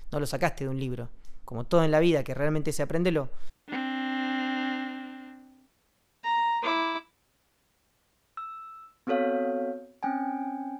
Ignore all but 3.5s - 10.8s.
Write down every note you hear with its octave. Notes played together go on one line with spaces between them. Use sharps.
C4 D4
A#5
E4 D6
E6
B3 C4 F#4 A4 C#5 F5
C4 C#4 G5 G#5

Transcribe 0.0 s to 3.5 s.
No lo sacaste de un libro como todo en la vida que realmente se aprende, lo,